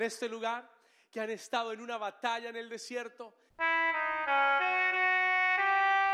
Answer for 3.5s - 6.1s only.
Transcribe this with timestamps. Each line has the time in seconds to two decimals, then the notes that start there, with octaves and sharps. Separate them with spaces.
3.61 E4
3.93 D#4
4.27 C#4
4.60 F#4
4.92 F#4
5.58 G4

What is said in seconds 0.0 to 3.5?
este lugar que han estado en una batalla en el desierto